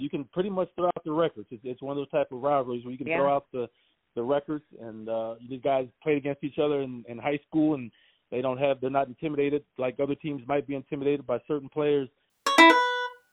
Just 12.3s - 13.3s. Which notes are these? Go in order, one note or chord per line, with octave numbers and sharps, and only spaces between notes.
C#5
E4
B4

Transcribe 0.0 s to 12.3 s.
You can pretty much throw out the records. It's, it's one of those type of rivalries where you can yeah. throw out the the records. And uh, these guys played against each other in, in high school, and they don't have they're not intimidated like other teams might be intimidated by certain players.